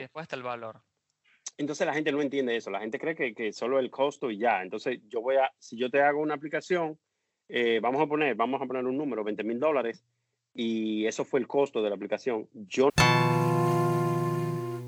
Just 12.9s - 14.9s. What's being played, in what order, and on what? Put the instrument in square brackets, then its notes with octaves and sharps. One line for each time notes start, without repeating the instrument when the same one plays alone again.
[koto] B2 A5 [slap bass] D#3 F3 [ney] F4